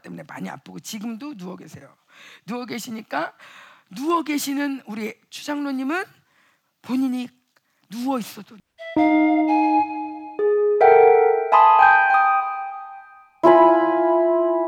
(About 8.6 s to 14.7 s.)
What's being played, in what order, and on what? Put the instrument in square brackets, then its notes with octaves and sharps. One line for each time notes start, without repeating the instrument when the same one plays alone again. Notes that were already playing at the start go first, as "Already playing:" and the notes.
[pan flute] E5
[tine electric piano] D#4 [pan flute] F5
[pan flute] G#5
[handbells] G#4
A4 A#4 E5 F#5 G5
E5 G#5 A5 B5 C6 D#6
G5 G#5 G6
G5 D#6
[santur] E4 F4 G#5 B5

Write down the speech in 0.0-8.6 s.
때문에 많이 아프고 지금도 누워 계세요. 누워 계시니까 누워 계시는 우리 추장로님은 본인이 누워 있어도